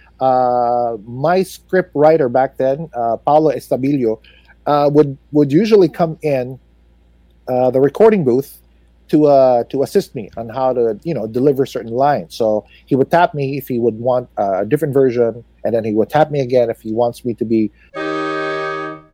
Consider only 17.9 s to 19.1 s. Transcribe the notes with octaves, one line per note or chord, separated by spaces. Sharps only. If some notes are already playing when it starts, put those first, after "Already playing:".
D#3 D#4 G4 C#5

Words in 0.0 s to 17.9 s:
Uh, my script writer back then uh, paulo estabilio uh, would would usually come in uh, the recording booth to uh, to assist me on how to you know deliver certain lines. So he would tap me if he would want a different version, and then he would tap me again if he wants me to be